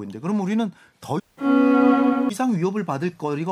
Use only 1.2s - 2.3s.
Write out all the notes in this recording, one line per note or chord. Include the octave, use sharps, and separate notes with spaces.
B3 C#4